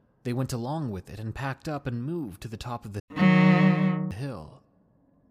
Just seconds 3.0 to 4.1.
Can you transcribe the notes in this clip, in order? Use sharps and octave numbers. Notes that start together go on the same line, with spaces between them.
D#3 F#3